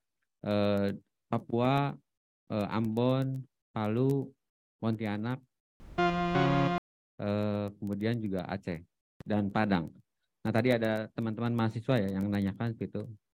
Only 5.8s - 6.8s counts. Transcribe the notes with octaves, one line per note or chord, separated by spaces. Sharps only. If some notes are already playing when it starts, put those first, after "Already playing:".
F3 F4
C#3 F#4